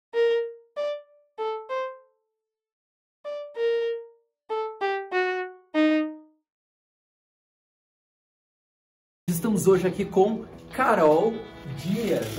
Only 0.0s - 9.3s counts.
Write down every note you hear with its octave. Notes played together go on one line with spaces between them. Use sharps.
A#4
D5
A4
C5
D5
A#4
A4
G4
F#4
D#4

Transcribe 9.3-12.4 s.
estamos hoje aqui com Carol Dias,